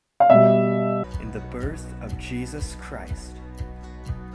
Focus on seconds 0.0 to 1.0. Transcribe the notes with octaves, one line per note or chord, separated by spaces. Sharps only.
F5
B2 G3 E5